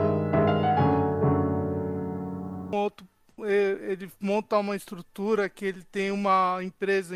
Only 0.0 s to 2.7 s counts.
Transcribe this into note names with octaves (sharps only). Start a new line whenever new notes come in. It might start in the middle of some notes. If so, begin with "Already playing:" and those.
Already playing: G2 D#3 G#3 E5
G2 D#3 G#3 E5
F5
F#5
F#2 D3 F#3 A3 G#5
F#2 D3 F#3 A3